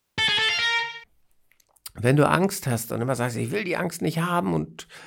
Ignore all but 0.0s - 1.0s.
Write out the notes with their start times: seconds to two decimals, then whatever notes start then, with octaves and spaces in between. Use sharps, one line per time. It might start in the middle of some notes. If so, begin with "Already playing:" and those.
0.18 A4
0.29 G#4
0.39 A4
0.49 F5
0.59 A#4